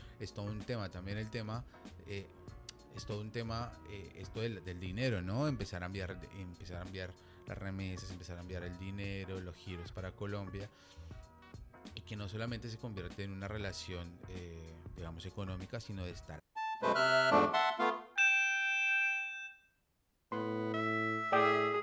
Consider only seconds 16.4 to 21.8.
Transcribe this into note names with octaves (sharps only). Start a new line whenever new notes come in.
A5
F#2 B2 G#3 A3 B4 C5
C3 E5 F6 F#6
E2 G#2 F3 A3 D4
E5 F#5 A5 C6
A3 B3 F4 F5
G5 G6 E7
A2 B3 C6
E5
A2 G#4 D5 G5 D#6